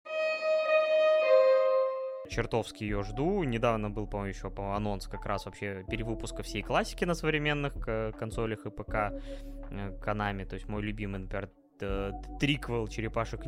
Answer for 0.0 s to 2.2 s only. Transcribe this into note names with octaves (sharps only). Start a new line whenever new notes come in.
D#5
D#5
C5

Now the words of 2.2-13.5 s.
чертовски ее жду. Недавно был, по-моему, еще по анонс как раз вообще перевыпуска всей классики на современных консолях и ПК э, Канами, то есть мой любимый, например, триквел Черепашек